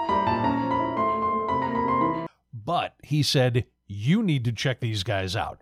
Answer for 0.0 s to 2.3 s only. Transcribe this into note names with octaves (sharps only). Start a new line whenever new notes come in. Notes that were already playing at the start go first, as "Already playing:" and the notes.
Already playing: E4 A#5
G3 B5
A#2 A5
C#4 A#5
F3
B5
E4
A3 C6
A3
C6
A3
C3 B5
A#5
A#3
B5
C3 C6
E3 B5